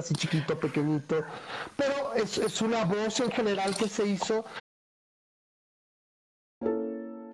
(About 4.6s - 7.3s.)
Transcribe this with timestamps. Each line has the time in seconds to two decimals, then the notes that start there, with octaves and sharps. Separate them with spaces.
6.61 A#3 C#4 E4 A4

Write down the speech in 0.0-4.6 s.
así chiquito, pequeñito, pero es, una voz en general que se hizo